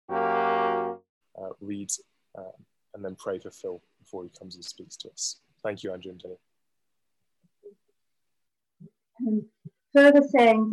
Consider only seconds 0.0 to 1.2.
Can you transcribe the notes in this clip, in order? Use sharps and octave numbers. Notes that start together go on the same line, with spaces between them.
F#2 A#3 F#4 G4